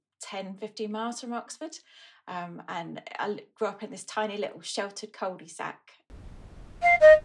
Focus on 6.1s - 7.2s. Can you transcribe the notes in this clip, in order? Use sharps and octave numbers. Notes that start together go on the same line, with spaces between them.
F5
D#5